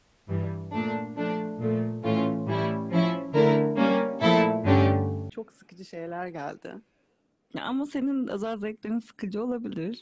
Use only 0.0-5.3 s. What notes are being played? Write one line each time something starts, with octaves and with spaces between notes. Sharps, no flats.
G2 E3 G3
A#2 A3 D4
F3 A3 D4
A#2 F3 A3
A2 E3 A3 C#4 F4
A2 E3 G3 C#4 E4
F3 C#4 E4
D3 A3 E4 A#4
G3 A#3 C#4
A#2 F3 A3 E4 A4
G2 D3 A3 C#4 G4